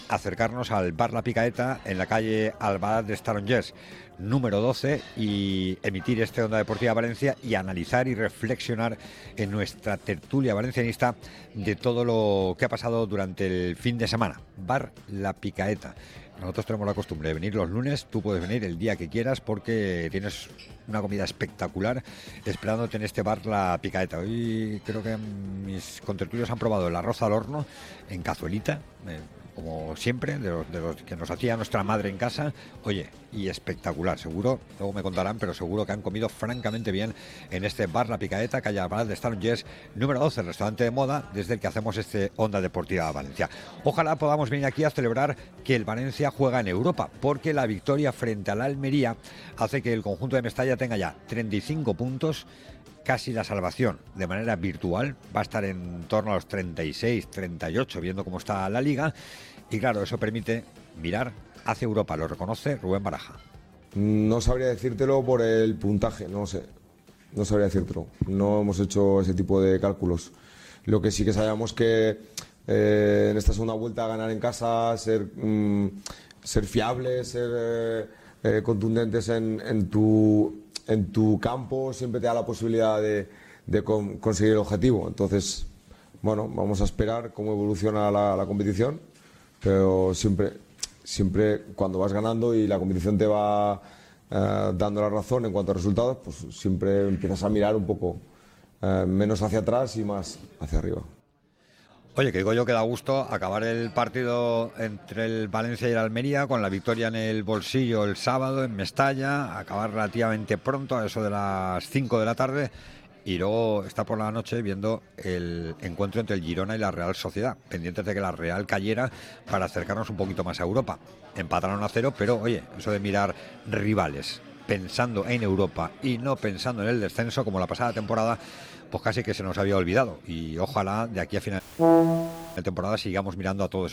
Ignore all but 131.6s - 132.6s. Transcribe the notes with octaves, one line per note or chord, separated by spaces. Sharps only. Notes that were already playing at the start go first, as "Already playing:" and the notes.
E3